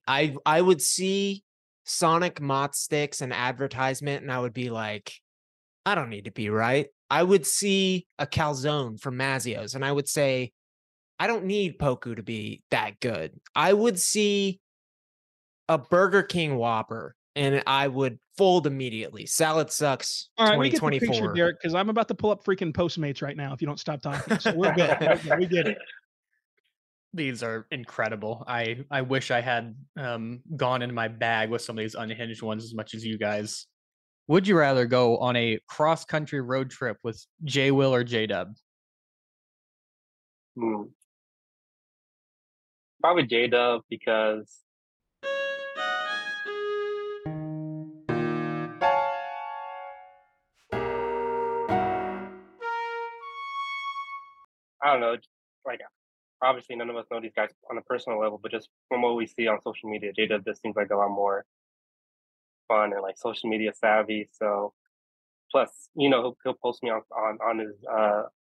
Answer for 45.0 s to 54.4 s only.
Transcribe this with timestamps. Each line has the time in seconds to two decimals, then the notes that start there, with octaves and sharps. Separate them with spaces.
45.24 C#5
45.76 D#5 F#5
46.08 G#5
46.46 G#4
47.26 D#3
48.09 A#2 D#3
48.81 C#5 F5 F#5 G#5 A5
50.72 B1 G4 G#4 A#4
51.69 B1 G2 D#4 E4 F#4 A#4 F#5
52.60 A#4
53.22 C#6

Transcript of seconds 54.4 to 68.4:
I don't know, like obviously none of us know these guys on a personal level, but just from what we see on social media, J Dub just seems like a lot more fun and like social media savvy. So plus, you know, he'll, he'll post me on, on, on his, uh,